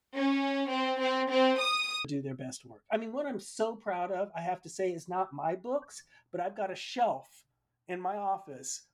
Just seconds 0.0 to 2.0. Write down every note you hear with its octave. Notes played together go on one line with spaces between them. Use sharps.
C#4
C4
C4
C4
D#6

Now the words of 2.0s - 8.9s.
do their best work. I mean, what I'm so proud of, I have to say, is not my books, but I've got a shelf in my office